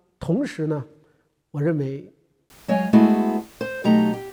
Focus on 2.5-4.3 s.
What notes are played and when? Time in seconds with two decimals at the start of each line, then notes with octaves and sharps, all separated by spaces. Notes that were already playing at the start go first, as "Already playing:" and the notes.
2.68 F#3 G#3 C#5 D#5 F5 G#5
2.93 G#3 A3 B3 E4 F#4 G#4
3.61 C5
3.84 B2 F#3 A3 D#4 G4 A#5
4.14 G4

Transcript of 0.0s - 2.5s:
同时呢，我认为，